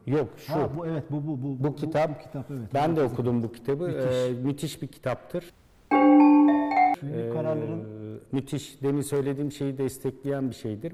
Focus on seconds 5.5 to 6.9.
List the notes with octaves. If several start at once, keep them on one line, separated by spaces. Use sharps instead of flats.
D4 G4 C5 G5
A5
E5
G5
F#5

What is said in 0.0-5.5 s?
Yok şu. Ha, bu evet bu bu bu Bu kitap, bu kitap evet. ben de okudum bu kitabı. Müthiş. Müthiş, müthiş bir kitaptır.